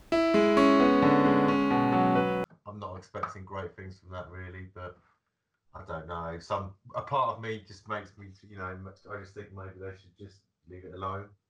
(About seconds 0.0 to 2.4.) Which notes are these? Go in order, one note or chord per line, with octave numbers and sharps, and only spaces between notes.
E4
G#3
C#4
B3
D3
G#3
C#4
B2
F#3
B4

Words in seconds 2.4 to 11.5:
I'm not expecting great things from that really, but I don't know. Some a part of me just makes me, you know, I just think maybe they should just leave it alone,